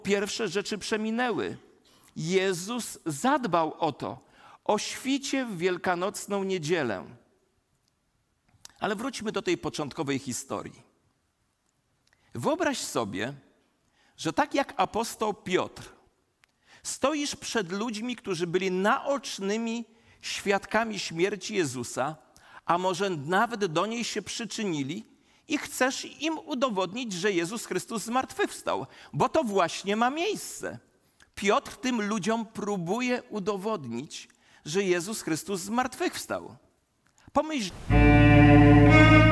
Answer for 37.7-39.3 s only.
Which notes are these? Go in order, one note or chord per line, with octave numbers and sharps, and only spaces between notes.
A1 D3
D#4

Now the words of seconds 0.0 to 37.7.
pierwsze rzeczy przeminęły. Jezus zadbał o to, o świcie w wielkanocną niedzielę. Ale wróćmy do tej początkowej historii. Wyobraź sobie, że tak jak apostoł Piotr, stoisz przed ludźmi, którzy byli naocznymi świadkami śmierci Jezusa, a może nawet do niej się przyczynili i chcesz im udowodnić, że Jezus Chrystus zmartwychwstał, bo to właśnie ma miejsce. Piotr tym ludziom próbuje udowodnić, że Jezus Chrystus zmartwychwstał. Pomyśl,